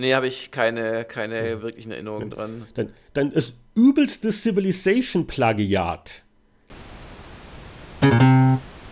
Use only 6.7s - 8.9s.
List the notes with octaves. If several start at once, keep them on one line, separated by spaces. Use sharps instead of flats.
C#3
A#2
C3